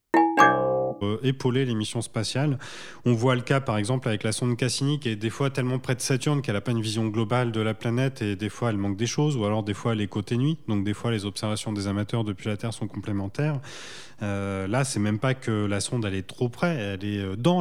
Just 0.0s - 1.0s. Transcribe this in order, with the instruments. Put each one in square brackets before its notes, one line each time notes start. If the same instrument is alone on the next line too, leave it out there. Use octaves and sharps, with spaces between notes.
[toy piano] E4 G#5
[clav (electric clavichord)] C2 C5 C#5 [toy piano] D4 G#5 D6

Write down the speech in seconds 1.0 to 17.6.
euh, épauler les missions spatiales. On voit le cas par exemple avec la sonde Cassini qui est des fois tellement près de Saturne qu'elle n'a pas une vision globale de la planète et des fois elle manque des choses ou alors des fois elle est côté nuit. Donc des fois les observations des amateurs depuis la Terre sont complémentaires. Euh, là, c'est même pas que la sonde elle est trop près, elle est dans